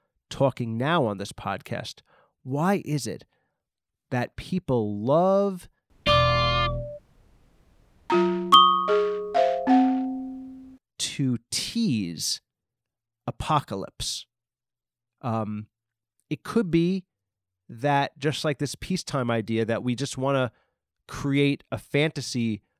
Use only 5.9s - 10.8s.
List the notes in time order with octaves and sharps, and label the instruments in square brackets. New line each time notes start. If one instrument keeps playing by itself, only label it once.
[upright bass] E1 [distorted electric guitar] F4 [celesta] D5 [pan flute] D6
[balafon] F#3 F4 A#5
[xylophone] C#6 D#6 G7
[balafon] G#4 D#5
C5 E5 F5
C4 F#5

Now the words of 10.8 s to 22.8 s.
to tease apocalypse? Um, it could be that just like this peacetime idea that we just want to create a fantasy